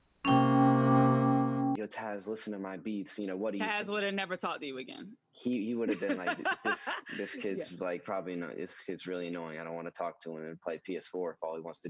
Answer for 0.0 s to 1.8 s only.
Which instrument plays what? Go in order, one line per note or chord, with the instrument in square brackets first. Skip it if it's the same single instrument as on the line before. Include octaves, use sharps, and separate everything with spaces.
[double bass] C3 A#3 [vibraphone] C#4 G5